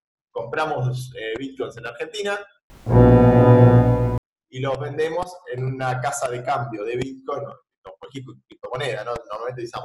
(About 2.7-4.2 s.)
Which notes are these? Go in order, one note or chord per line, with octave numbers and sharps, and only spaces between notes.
A#1 B2